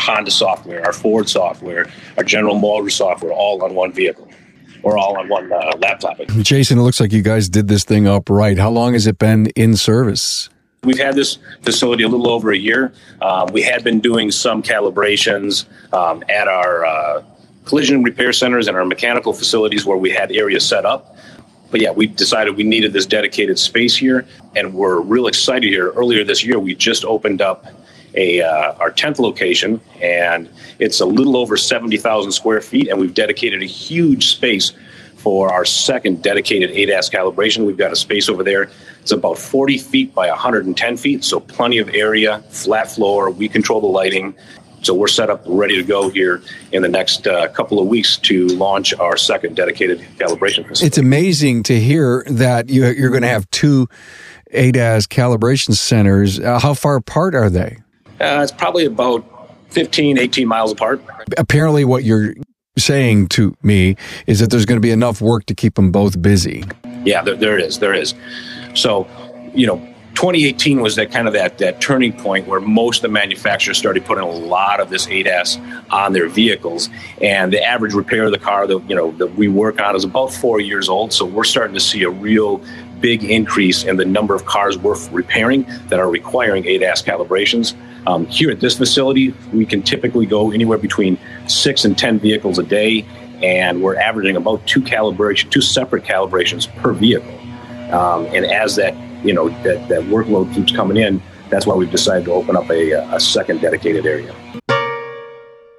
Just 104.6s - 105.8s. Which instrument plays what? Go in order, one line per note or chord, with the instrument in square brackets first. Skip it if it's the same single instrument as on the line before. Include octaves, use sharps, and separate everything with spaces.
[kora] A#4 C#5 D5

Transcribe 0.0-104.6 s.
Honda software, our Ford software, our General Motors software all on one vehicle or all on one uh, laptop. Jason, it looks like you guys did this thing up right. How long has it been in service? We've had this facility a little over a year. Um, we had been doing some calibrations um, at our uh, collision repair centers and our mechanical facilities where we had areas set up. But yeah, we decided we needed this dedicated space here, and we're real excited here. Earlier this year, we just opened up a uh, our tenth location, and it's a little over seventy thousand square feet, and we've dedicated a huge space for our second dedicated ADAS calibration. We've got a space over there. It's about 40 feet by 110 feet, so plenty of area, flat floor. We control the lighting. So we're set up, ready to go here in the next uh, couple of weeks to launch our second dedicated calibration facility. It's amazing to hear that you, are going to have two ADAS calibration centers. Uh, how far apart are they? Uh, it's probably about 15, 18 miles apart. Apparently, what you're saying to me is that there's going to be enough work to keep them both busy. Yeah, there, there is. There is. So, you know, 2018 was that kind of that that turning point where most of the manufacturers started putting a lot of this ADAS on their vehicles, and the average repair of the car that you know that we work on is about four years old. So we're starting to see a real big increase in the number of cars we're repairing that are requiring ADAS calibrations. Um, here at this facility, we can typically go anywhere between six and ten vehicles a day, and we're averaging about two calibration, two separate calibrations per vehicle. Um, and as that you know that, that workload keeps coming in, that's why we've decided to open up a, a second dedicated area.